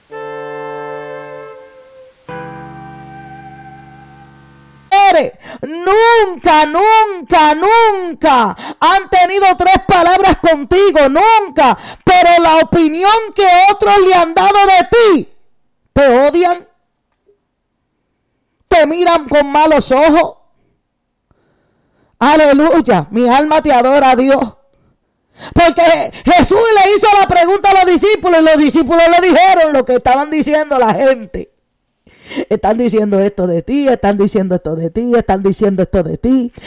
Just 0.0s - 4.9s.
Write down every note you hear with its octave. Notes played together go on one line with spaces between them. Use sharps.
D3 A4 C5
C#2 E3 B4 G5